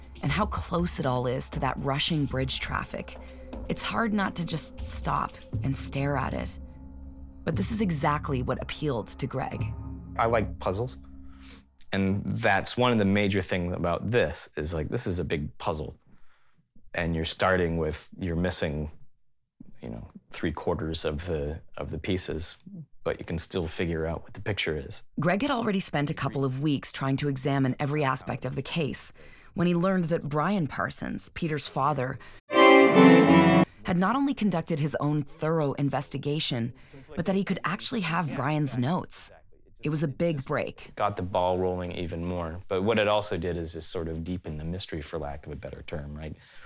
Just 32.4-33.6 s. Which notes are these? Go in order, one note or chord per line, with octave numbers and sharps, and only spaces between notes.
C#4 E4 G4 C5 D5
C#3 E3 F#3 C4 A4
F2 C#3 E3 F#3 E4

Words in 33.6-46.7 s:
had not only conducted his own thorough investigation, but that he could actually have Brian's notes. It was a big break. Got the ball rolling even more. But what it also did is just sort of deepen the mystery, for lack of a better term, right?